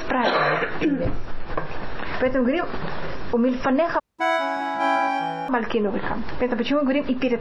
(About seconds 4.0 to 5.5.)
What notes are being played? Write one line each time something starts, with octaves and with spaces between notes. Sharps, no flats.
E4 F#5
C#4
E4
C#4 G5
C#4
E3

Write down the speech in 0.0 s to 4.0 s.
правил. Поэтому говорим, у Мильфанеха